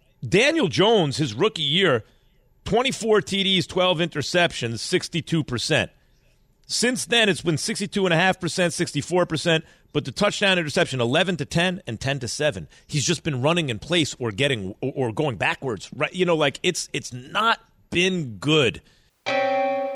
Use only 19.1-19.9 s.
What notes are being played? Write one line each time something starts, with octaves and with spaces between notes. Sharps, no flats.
C4 C#4 G5